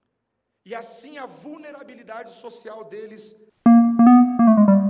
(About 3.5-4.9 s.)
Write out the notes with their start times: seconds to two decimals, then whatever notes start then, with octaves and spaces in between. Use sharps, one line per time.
3.66 A#3
3.99 A#3
4.07 B3
4.39 A#3
4.47 A3
4.57 G#3
4.68 G3